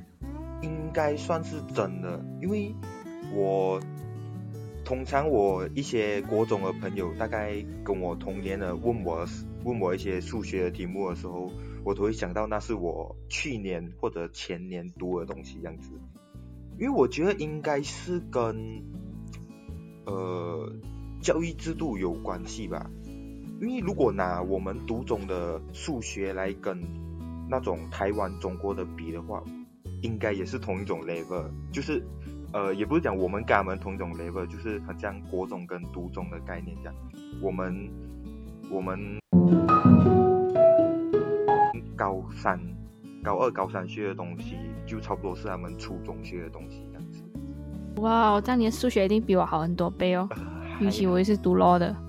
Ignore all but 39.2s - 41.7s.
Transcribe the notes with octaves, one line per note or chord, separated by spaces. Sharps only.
F2
E4
D#6
F#1
F#4
E5
E4
G#4
G#5